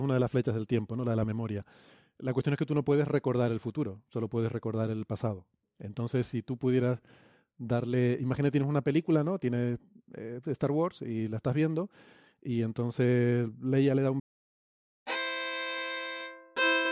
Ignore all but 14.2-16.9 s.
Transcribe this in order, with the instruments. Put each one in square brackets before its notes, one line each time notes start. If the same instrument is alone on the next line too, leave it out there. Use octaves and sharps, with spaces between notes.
[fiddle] E4 C5
[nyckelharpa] E4 C5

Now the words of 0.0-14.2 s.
una de las flechas del tiempo, ¿no? La de la memoria. La cuestión es que tú no puedes recordar el futuro, solo puedes recordar el pasado. Entonces, si tú pudieras darle, imagínate tienes una película, ¿no? Tienes eh, Star Wars y la estás viendo y entonces Leia le da un